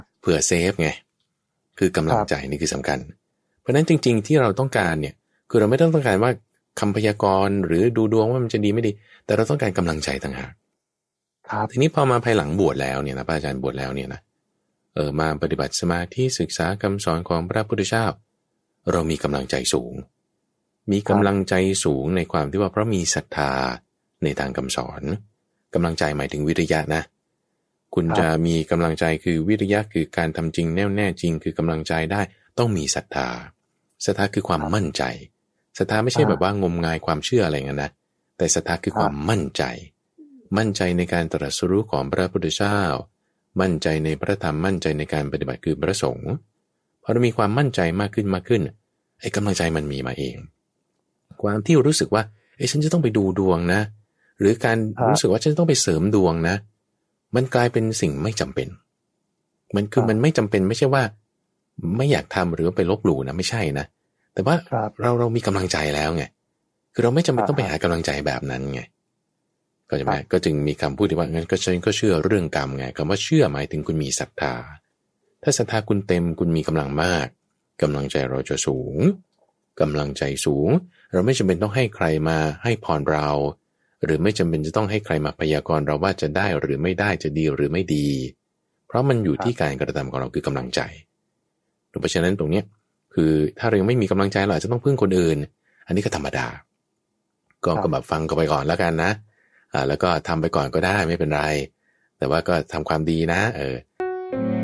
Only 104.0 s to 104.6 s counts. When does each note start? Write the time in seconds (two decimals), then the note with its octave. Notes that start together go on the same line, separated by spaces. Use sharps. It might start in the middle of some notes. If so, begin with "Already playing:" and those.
Already playing: F#4
104.32 A2 F#3 C4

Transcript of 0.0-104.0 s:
เผื่อเซฟไงคือกำลังใจนี่คือสำคัญเพราะนั้นจริง ๆ ที่เราต้องการเนี่ยคือเราไม่ต้องต้องการว่าคำพยากรณ์หรือดูดวงว่ามันจะดีไม่ดีแต่เราต้องการกำลังใจต่างหากครับทีนี้พอมาภายหลังบวชแล้วเนี่ยนะพระอาจารย์บวชแล้วเนี่ยนะเออมาปฏิบัติสมาธิศึกษาคำสอนของพระพุทธเจ้าเรามีกำลังใจสูงมีกำลังใจสูงในความที่ว่าเพราะมีศรัทธาในทางคำสอนกำลังใจหมายถึงวิริยะนะคุณจะมีกำลังใจคือวิริยะคือการทำจริงแน่วแน่จริง คือกำลังใจได้ต้องมีศรัทธาศรัทธาคือความมั่นใจศรัทธาไม่ใช่แบบว่างมงายความเชื่ออะไรเงี้ยนะแต่ศรัทธาคือความมั่นใจมั่นใจในการตรัสรู้ของพระพุทธเจ้ามั่นใจในพระธรรมมั่นใจในการปฏิบัติคือพระสงฆ์พอเรามีความมั่นใจมากขึ้นมากขึ้นไอ้กำลังใจมันมีมาเองความที่รู้สึกว่าไอ้ฉันจะต้องไปดูดวงนะหรือการครับรู้สึกว่าฉันจะต้องไปเสริมดวงนะมันกลายเป็นสิ่งไม่จำเป็นมันคือมันไม่จำเป็นไม่ใช่ว่าไม่อยากทำหรือว่าไปลบหลู่นะไม่ใช่นะแต่ว่าครับเราเรามีกำลังใจแล้วไงคือเราไม่จำเป็นครับต้องไปหากำลังใจแบบนั้นไงก็จะไหมครับก็จึงมีคำพูดที่ว่างั้นก็ฉันก็เชื่อเรื่องกรรมไงคำว่าเชื่อหมายถึงคุณมีศรัทธาถ้าศรัทธาคุณเต็มคุณมีกำลังมากกำลังใจเราจะสูงกำลังใจสูงเราไม่จำเป็นต้องให้ใครมาให้พรเราหรือไม่จำเป็นจะต้องให้ใครมาพยากรณ์เราว่าจะได้หรือไม่ได้จะดีหรือไม่ดีเพราะมันอยู่ที่การกระทำของเราคือกำลังใจเพราะฉะนั้นตรงเนี้ยคือถ้าเรายังไม่มีกำลังใจเราอาจจะต้องพึ่งคนอื่นอันนี้ก็ธรรมดาก็ก็แบบฟังก็ไปก่อนแล้วกันนะอ่าแล้วก็ทำไปก่อนก็ได้ไม่เป็นไรแต่ว่าก็ทำความดีนะ เออ